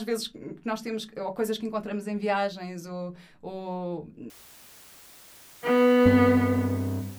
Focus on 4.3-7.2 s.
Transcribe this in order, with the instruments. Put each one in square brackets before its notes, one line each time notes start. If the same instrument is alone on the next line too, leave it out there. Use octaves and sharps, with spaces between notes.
[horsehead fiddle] B3
[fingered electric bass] G2 C4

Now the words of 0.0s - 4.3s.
vezes nós temos, ou coisas que encontramos em viagens, ou, ou